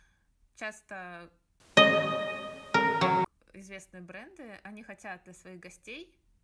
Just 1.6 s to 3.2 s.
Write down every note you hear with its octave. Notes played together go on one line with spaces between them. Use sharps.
D#5
A#4
F#3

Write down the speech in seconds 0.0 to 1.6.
Часто